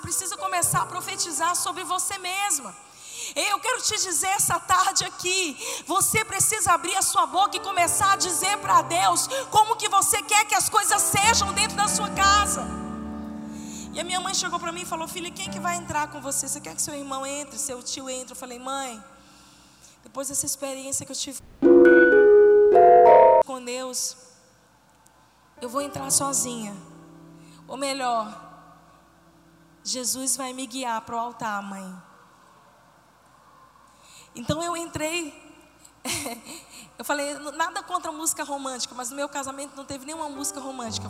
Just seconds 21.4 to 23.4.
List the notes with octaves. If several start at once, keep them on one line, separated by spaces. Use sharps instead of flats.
C#4 E4 F4 B4
F#6
G#4
F#4 A4 B4 F5
C5 D#5 E5 A#5